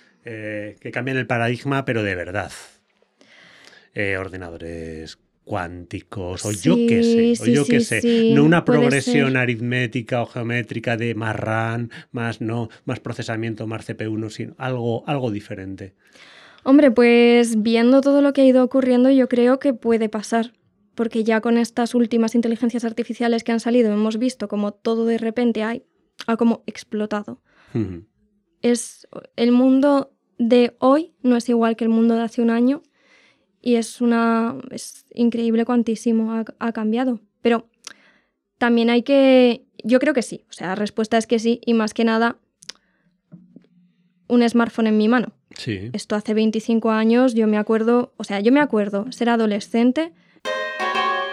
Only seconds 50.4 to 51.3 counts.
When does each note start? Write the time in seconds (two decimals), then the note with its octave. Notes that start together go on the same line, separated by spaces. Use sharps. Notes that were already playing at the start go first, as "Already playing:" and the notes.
50.45 C5 D#5
50.80 F#4 G4 B4 C#5
50.95 F#4 G4 C5 C#5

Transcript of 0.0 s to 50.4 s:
eh, que cambian el paradigma, pero de verdad? Eh, ordenadores cuánticos, o yo qué sé, Sí, o yo qué sí, sé. no una progresión ser. aritmética o geométrica de más RAM, más no, más procesamiento, más CPU, sino algo, algo diferente. Hombre, pues viendo todo lo que ha ido ocurriendo, yo creo que puede pasar. Porque ya con estas últimas inteligencias artificiales que han salido, hemos visto como todo de repente hay, ha como explotado. Es el mundo de hoy no es igual que el mundo de hace un año y es una es increíble cuantísimo ha, ha cambiado. Pero también hay que, yo creo que sí. O sea, la respuesta es que sí y más que nada un smartphone en mi mano. Sí. Esto hace 25 años, yo me acuerdo, o sea, yo me acuerdo ser adolescente